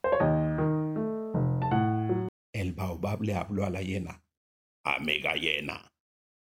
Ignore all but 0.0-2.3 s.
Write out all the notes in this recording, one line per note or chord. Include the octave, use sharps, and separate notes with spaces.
C5
C#5
D#2 D#5
D#3
A3
F1
A5
A2 F#5
F#3